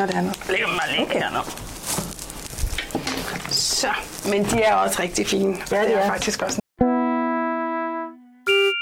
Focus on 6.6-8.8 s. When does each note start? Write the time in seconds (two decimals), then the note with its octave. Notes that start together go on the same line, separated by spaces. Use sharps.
6.81 B3 E4
8.47 G4 F6 D7 F7